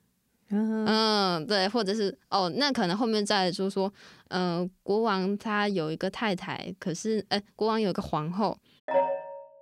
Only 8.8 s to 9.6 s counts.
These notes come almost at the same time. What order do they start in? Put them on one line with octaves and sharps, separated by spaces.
D#5 A#5 C#5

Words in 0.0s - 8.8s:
嗯，嗯，对，或者是哦，那可能后面再就是说，嗯、呃，国王他有一个太太，可是哎，国王有一个皇后，